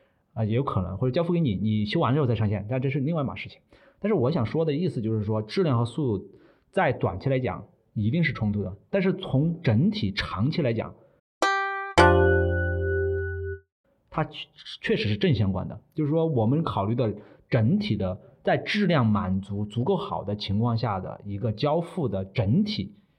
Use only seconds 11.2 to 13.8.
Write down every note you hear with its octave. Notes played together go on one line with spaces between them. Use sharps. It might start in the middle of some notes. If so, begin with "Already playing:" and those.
G4
F2 F3 D4 G4 F#6